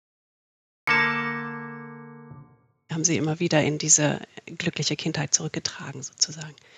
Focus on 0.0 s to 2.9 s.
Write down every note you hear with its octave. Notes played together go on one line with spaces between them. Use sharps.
D3 A#3 A5 C#7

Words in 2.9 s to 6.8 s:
haben sie immer wieder in diese glückliche Kindheit zurückgetragen, sozusagen.